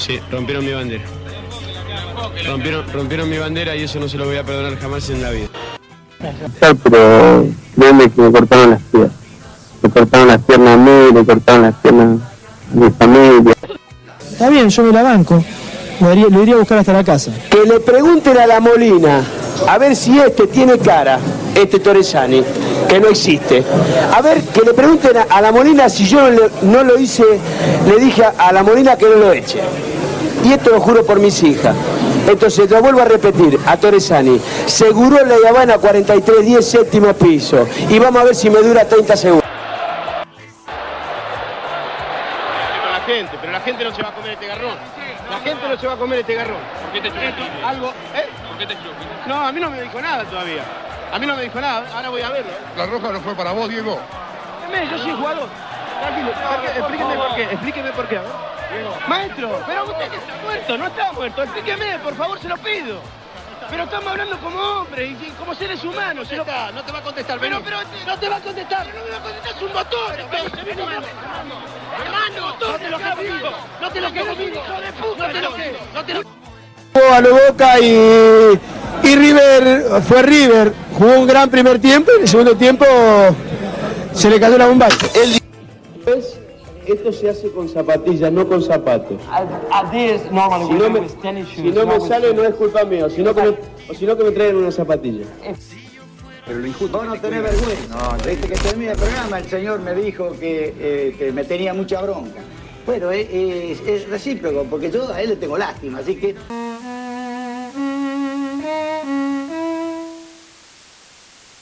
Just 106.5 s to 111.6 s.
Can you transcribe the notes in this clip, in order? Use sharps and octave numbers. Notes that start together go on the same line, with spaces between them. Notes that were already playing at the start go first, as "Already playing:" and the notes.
Already playing: A#3
B3
C#4
D#4
C#4
E4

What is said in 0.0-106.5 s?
Sí, rompieron mi bandera. Rompieron, rompieron mi bandera y eso no se lo voy a perdonar jamás en la vida. Pero créeme que me cortaron las piernas. Me cortaron las piernas a mí, me cortaron las piernas a mi familia. Está bien, yo me la banco. Lo iría a buscar hasta la casa. Que le pregunten a la Molina a ver si este tiene cara, este Torresani, que no existe. A ver, que le pregunten a, la Molina si yo no, lo hice, le dije a, la Molina que no lo eche. Y esto lo juro por mis hijas. Entonces, lo vuelvo a repetir, a Torresani, seguro la Habana 43, 10 séptimo piso. Y vamos a ver si me dura 30 segundos. la gente, pero la gente no se va a comer este garrón. La gente no se va a comer este garrón. ¿Por qué te Algo, ¿eh? ¿Por qué te No, a mí no me dijo nada todavía. A mí no me dijo nada, ahora voy a verlo. La roja no fue para vos, Diego. Yo soy jugador. Tranquilo, explíqueme por qué, explíqueme por qué. Maestro, pero usted está muerto, no está muerto. Explíqueme, por favor, se lo pido. Pero estamos hablando como hombres y como seres humanos. No, no te va a contestar, pero, pero no te va a contestar. No me va a contestar, es un motor. Hermano, no te lo quedo conmigo. No te lo quedo conmigo. No te lo quedo. A lo Boca y, y River, fue River, jugó un gran primer tiempo y en el segundo tiempo se le cayó la bomba. Esto se hace con zapatillas, no con zapatos. Si no me, si no me sale no es culpa mía, sino que me, o si no que me traen una zapatilla. Pero lo injusto. Vos no tenés vergüenza. No, desde que terminé el programa el señor me dijo que, eh, que me tenía mucha bronca. Bueno, es, recíproco, porque yo a él le tengo lástima, así que